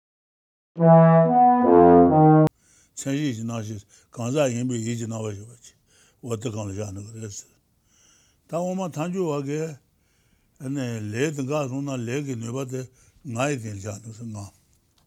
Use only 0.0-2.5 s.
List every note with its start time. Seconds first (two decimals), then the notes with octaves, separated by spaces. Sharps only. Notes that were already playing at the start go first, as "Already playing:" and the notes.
0.79 E3
1.27 B3
1.63 F2
2.09 D#3